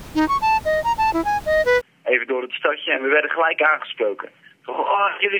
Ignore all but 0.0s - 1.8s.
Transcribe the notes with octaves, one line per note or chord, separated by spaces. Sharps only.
D#4
C#6
A5
D#5
A#5
A5
E4
G#5
D#5
B4